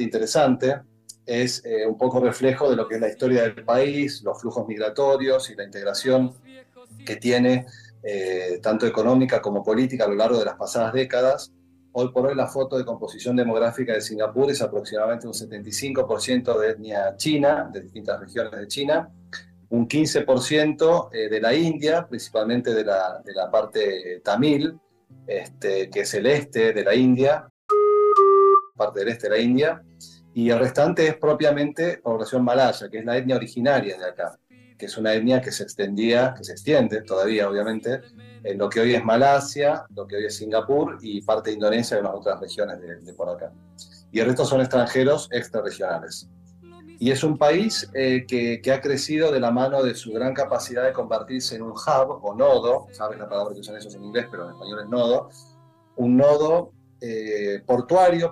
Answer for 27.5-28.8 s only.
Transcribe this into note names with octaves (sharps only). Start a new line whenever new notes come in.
G#4
G4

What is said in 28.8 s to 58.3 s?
parte del este de la India, y el restante es propiamente población malaya, que es la etnia originaria de acá, que es una etnia que se extendía, que se extiende todavía obviamente, en lo que hoy es Malasia, lo que hoy es Singapur y parte de Indonesia y unas otras regiones de, por acá. Y el resto son extranjeros extrarregionales. Y es un país eh, que, que, ha crecido de la mano de su gran capacidad de convertirse en un hub o nodo, sabes la palabra que usan esos en inglés, pero en español es nodo, un nodo eh, portuario